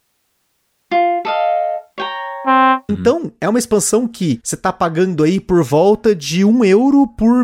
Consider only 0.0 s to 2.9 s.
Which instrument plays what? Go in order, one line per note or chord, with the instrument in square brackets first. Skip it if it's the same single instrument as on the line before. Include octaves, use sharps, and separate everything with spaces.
[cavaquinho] F4
A4 D#5 F5
C#5 G5 A#5
[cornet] C4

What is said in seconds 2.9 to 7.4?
Então, é uma expansão que você tá pagando aí por volta de 1 euro por